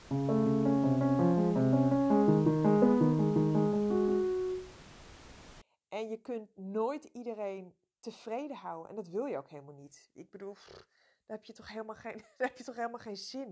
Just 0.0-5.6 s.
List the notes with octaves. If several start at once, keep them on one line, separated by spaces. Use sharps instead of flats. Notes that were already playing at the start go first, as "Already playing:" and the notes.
C#3
A3
C#3
C#4
C3
C#4
F3
G#3
C3
C#4
C#4
G#3
D#3
D#3
G#3
B3
D#3
G#3
D#3
G#3
G#3
F#4
F#4